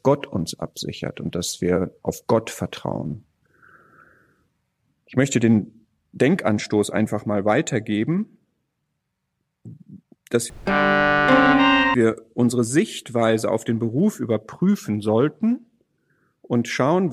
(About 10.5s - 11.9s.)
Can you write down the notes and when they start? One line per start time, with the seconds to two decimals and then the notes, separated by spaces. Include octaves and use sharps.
10.67 D3 G3
11.28 C4 C#4
11.58 C5 A#5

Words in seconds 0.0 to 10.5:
Gott uns absichert und dass wir auf Gott vertrauen. Ich möchte den Denkanstoß einfach mal weitergeben, dass